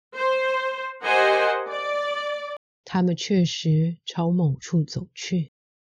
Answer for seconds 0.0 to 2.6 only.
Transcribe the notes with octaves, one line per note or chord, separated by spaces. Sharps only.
C5
G4 A#4 C5 D#5 F#5 G#5
D5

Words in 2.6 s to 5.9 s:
他们确实朝某处走去，